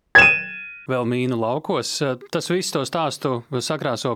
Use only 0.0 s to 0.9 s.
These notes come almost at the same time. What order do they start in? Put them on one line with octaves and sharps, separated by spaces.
G#6 E7 D#7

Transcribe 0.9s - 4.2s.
vēl mīnu laukos. Tas viss to stāstu sakrāso